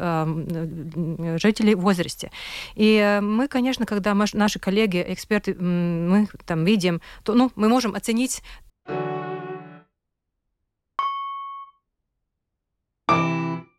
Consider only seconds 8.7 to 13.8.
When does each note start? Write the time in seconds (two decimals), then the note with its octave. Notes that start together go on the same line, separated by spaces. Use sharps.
8.88 D3 E3 F#3 F#4
10.99 C#6
13.09 C3 E3 E4 D6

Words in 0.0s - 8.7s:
э, жителей в возрасте. И мы, конечно, когда наши коллеги, эксперты, мы там видим, то ну, мы можем оценить